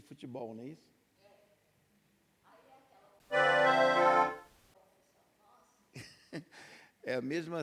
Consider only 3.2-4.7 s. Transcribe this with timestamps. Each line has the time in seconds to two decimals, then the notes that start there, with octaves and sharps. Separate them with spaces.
3.31 D3 F3 C4 B4 D5
3.64 C5 E5
3.95 F4 A4